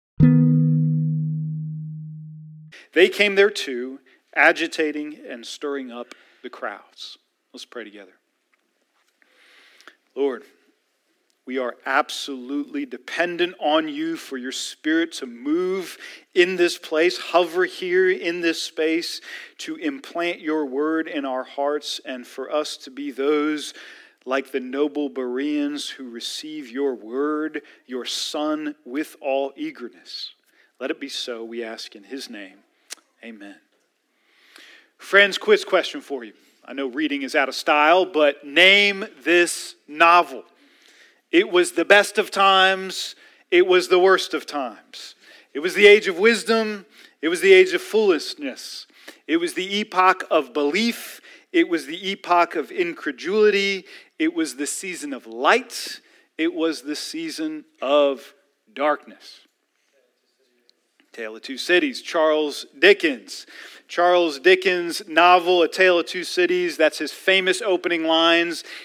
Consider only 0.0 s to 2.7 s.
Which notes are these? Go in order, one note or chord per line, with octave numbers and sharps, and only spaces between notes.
D#3 B3